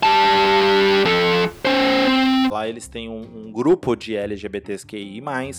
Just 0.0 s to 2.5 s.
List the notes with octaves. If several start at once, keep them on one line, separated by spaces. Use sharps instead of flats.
G3 A5
F3 A4
C#4 C5
C4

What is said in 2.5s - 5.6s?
Lá eles têm um, um grupo de LGBTQI,